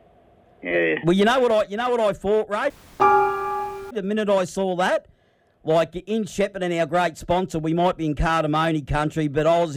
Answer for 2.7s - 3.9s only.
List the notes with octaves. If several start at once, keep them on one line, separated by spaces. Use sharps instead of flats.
G4 G#5 D6 F6